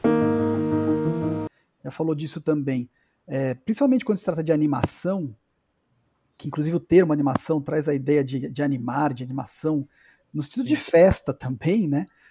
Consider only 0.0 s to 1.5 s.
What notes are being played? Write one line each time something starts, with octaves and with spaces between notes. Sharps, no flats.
D#3 A#3
G#2
G#2
D#3
G#2
D#3
E3
G#2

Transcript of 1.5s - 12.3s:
já falou disso também. É, principalmente quando se trata de animação, que inclusive o termo animação traz a ideia de, de animar, de animação, no sentido Sim. de festa também, né?